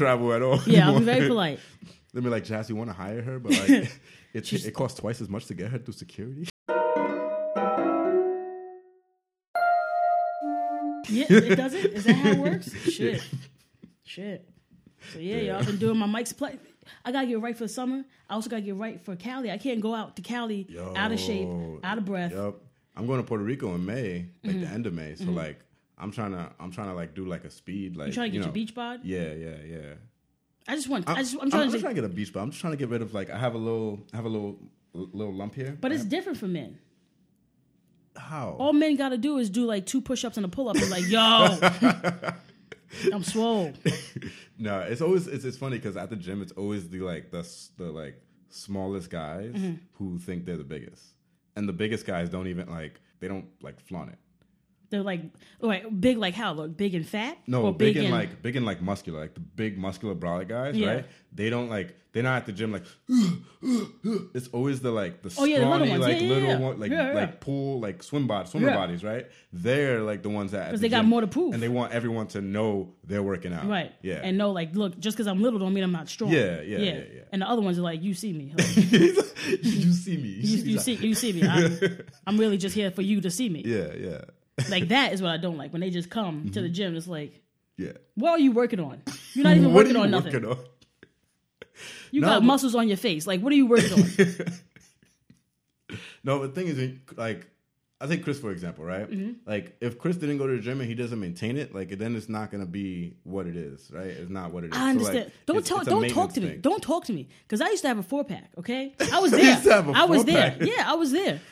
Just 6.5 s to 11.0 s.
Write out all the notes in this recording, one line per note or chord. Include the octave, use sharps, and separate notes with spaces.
A#4 B4 D#5 A#5
D4 B4
D#5
A4 B4 D#5 G5
C#4 E4 D#5 F5
F#4
D#5 F5
D4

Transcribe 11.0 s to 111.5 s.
Yeah, it doesn't. Is that how it works? Shit, shit. So yeah, Yeah. y'all I've been doing my mics play. I gotta get right for the summer. I also gotta get right for Cali. I can't go out to Cali out of shape, out of breath. Yep. I'm going to Puerto Rico in May, like Mm-hmm. the end of May. So like I'm trying to I'm trying to like do like a speed like You trying to get know, your beach bod? Yeah, yeah, yeah. I just want. I just, I'm I'm, trying I'm to. trying to get a beach, but I'm just trying to get rid of like I have a little I have a little little lump here. but it's different for men. how All men got to do is do like two push-ups and a pull-up, and like, yo, I'm swole. No, it's always it's, it's funny because at the gym it's always the like the the like smallest guys Mm-hmm. who think they're the biggest, and the biggest guys don't even like they don't like flaunt it. They're like, like big, like how? Look, big and fat? No, or big, and like big and like muscular, like the big muscular brolic guys, Yeah. right? They don't like they're not at the gym like it's always the like the Oh, yeah, the little like Yeah, little yeah. one like like pool like swim body swimmer bodies, right? They're like the ones that 'Cause at they the got more to prove. and they want everyone to know they're working out, Right. Yeah, And know like, look, just because I'm little don't mean I'm not strong. Yeah, yeah, yeah, yeah. And the other ones are like, you see me. Like, you see me, you, you see, you see me. I'm, I'm really just here for you to see me. yeah, yeah, Like that is what I don't like when they just come to the gym. It's like, yeah. what are you working on? You're not even Mm-hmm. working on nothing. working on? You No, got but- muscles on your face. Like, what are you working on? No, the thing is, like, I think Chris, for example, right? Mm-hmm. Like, if Chris didn't go to the gym and he doesn't maintain it, like, then it's not gonna be what it is, right? It's not what it is. I So, understand. like, don't it's- talk. it's Don't talk to me. thing. Don't talk to me because I used to have a four pack. Okay, I was there. used to have a I was there. Yeah, I was there.